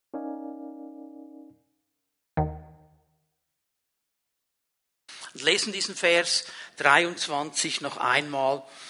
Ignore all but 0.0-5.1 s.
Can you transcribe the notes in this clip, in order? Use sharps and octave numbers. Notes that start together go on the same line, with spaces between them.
C#4 D#4 A#4 D5 F5 G#5
D#2 D#3